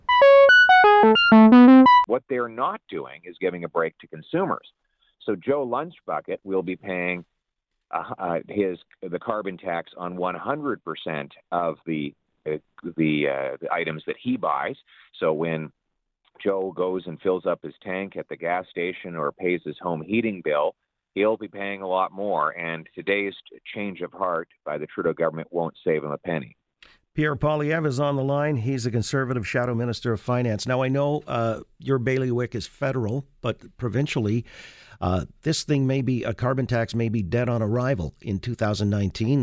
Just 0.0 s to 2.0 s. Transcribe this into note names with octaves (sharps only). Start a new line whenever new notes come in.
B5
C#5
F#6
F#5
G#4
A3
F6
A3
B3
C4
B5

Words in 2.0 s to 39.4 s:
What they're not doing is giving a break to consumers. So Joe Lunchbucket will be paying uh, uh, his the carbon tax on 100% of the uh, the, uh, the items that he buys. So when Joe goes and fills up his tank at the gas station or pays his home heating bill, he'll be paying a lot more. And today's change of heart by the Trudeau government won't save him a penny. Pierre Poilievre is on the line. He's a conservative shadow minister of finance. Now, I know uh, your bailiwick is federal, but provincially, uh, this thing may be a carbon tax may be dead on arrival in 2019.